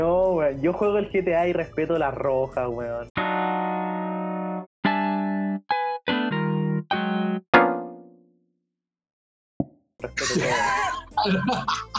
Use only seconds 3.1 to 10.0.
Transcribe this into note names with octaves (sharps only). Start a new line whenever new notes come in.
F#3 D4 D#4 F4 F#4
G3 D4 D5 E5 G#5 A5
B4 G#5
A3 B3 C#4 D4 B4
D#3 G3 F4 A#4
F#3 G#3 F#4 D#5 G5
F3 A#3 B3 C#4 D4 F4